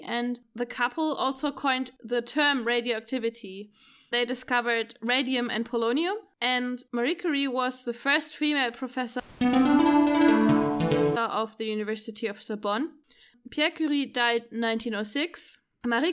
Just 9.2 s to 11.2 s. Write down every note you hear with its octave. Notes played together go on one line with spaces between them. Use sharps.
B3
C4
D4
E4
D4
D4
E4
D4
A3
D3
E3
D3